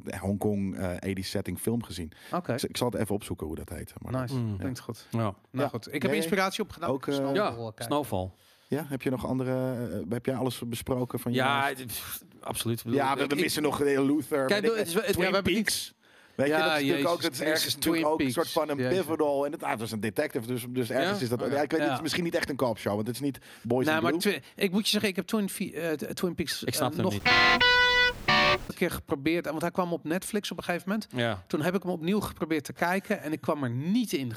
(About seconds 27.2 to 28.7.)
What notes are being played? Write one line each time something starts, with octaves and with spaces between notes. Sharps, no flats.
B3 F4
B4
F#4 D5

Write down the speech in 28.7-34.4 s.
een keer geprobeerd. Want hij kwam op Netflix op een gegeven moment. Ja. Toen heb ik hem opnieuw geprobeerd te kijken en ik kwam er niet in.